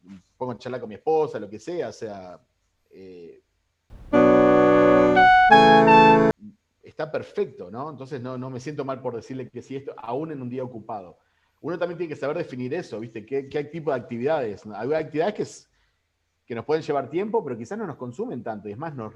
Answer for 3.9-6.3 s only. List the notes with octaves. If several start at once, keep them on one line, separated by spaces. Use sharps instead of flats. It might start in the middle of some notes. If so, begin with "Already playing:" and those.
B2 F#3 B3 D4 C#5
F#5
C#3 E3 A3 G#5
A5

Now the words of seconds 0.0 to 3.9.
pongo en charla con mi esposa, lo que sea, o sea, eh,